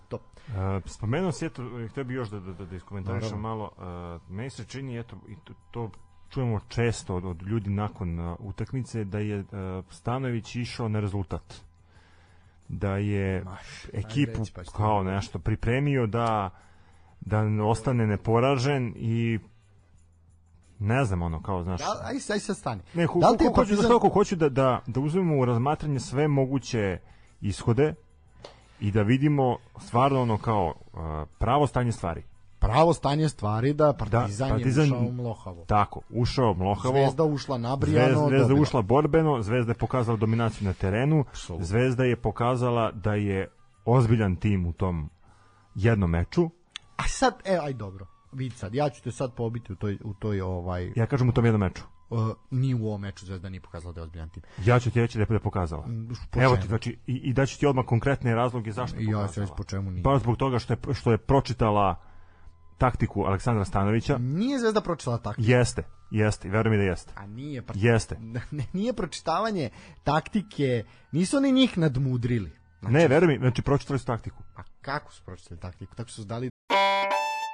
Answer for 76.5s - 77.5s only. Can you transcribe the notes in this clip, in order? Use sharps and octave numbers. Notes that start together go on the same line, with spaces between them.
G3
A5